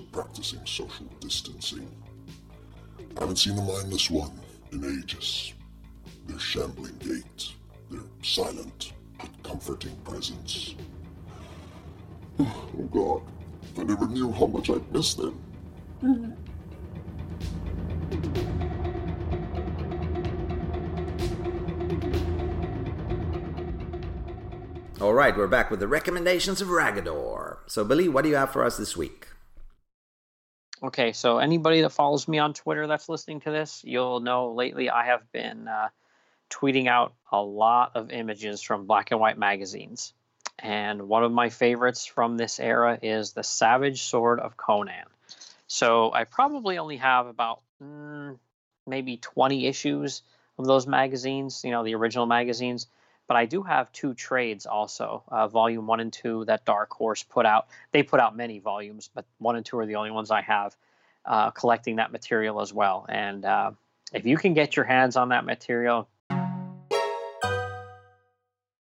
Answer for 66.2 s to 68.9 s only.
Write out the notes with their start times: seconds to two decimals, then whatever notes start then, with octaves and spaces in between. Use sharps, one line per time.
66.30 C#3 F#3
66.91 G#4 A#4 C#5 E5 A#5
67.41 G2 B4 F#5 D#6 G6